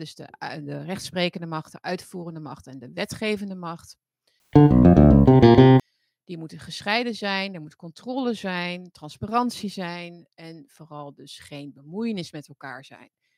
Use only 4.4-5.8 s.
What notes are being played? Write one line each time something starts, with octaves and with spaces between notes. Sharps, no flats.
D3
B1
F2
D2
C#2
C3
A#2
C3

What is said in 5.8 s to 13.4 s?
Die moeten gescheiden zijn, er moet controle zijn, transparantie zijn en vooral dus geen bemoeienis met elkaar zijn.